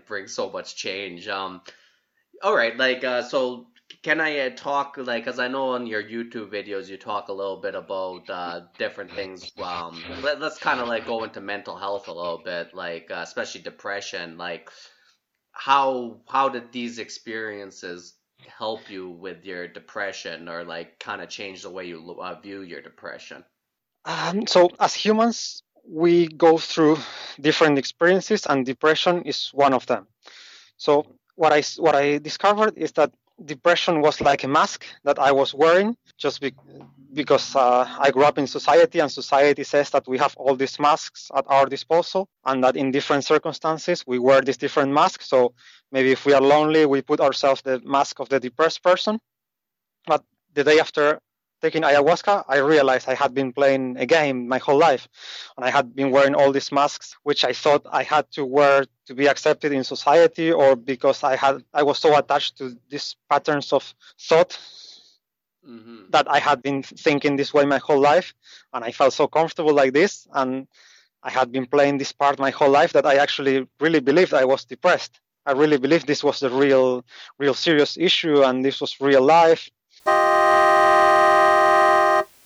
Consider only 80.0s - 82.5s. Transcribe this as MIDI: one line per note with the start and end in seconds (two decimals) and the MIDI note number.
80.07 82.20 65
80.07 82.20 67
80.07 82.20 75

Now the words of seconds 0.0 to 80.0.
bring so much change um all right, like uh, so can I uh, talk like because I know on your YouTube videos you talk a little bit about uh, different things. Um, let, us kind of like go into mental health a little bit, like uh, especially depression. Like how how did these experiences help you with your depression, or like kind of change the way you uh, view your depression? Um, so as humans, we go through different experiences, and depression is one of them. So what I what I discovered is that depression was like a mask that I was wearing just be, because uh, I grew up in society and society says that we have all these masks at our disposal and that in different circumstances we wear these different masks. So maybe if we are lonely, we put ourselves the mask of the depressed person. But the day after taking ayahuasca, I realized I had been playing a game my whole life. And I had been wearing all these masks, which I thought I had to wear to be accepted in society or because I had I was so attached to these patterns of thought mm-hmm. that I had been thinking this way my whole life. And I felt so comfortable like this. And I had been playing this part my whole life that I actually really believed I was depressed. I really believed this was the real, real serious issue and this was real life